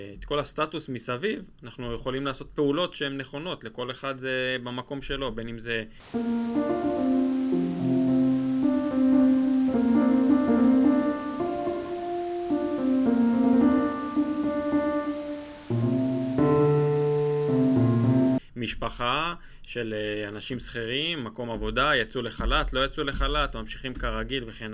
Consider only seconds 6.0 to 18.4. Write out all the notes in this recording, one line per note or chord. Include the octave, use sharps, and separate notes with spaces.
A#3
D4
F4
D4
C4
F3
C3
C4
D4
C4
D4
C4
C4
A#3
D4
C4
D4
A#3
C4
D4
F4
F4
D4
C4
A#3
C4
A#3
C4
D4
D4
D4
D4
A#2
C3
D3
C3
A#2
C3